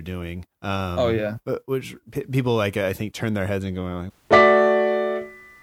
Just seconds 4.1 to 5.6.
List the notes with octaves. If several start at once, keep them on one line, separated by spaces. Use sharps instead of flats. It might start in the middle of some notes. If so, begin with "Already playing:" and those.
A3 F#4 D5 B6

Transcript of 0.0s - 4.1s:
doing." Um, Oh, yeah. but which p- people like I think turn their heads and go like,